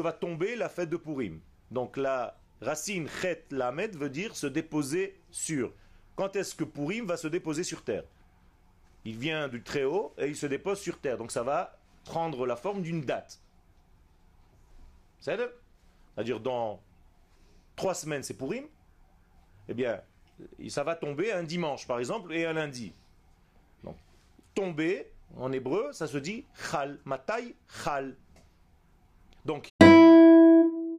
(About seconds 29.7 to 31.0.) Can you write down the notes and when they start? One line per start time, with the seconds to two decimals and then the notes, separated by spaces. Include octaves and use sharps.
29.81 E4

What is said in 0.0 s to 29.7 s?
va tomber la fête de Purim Donc la racine chet lamed veut dire se déposer sur. Quand est-ce que Purim va se déposer sur terre? Il vient du très haut et il se dépose sur terre. Donc ça va prendre la forme d'une date. C'est-à-dire dans trois semaines c'est Purim. Eh bien, ça va tomber un dimanche par exemple et un lundi. Donc tomber en hébreu, ça se dit chal, matai chal. Donc